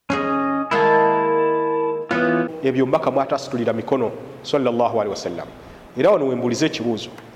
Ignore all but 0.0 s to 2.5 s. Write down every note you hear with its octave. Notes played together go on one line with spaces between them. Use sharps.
D#2 C#4 E4 G#4 D#5
D#3 G#3 A#3 E4 A5
E3 B3 C#4 E4 F4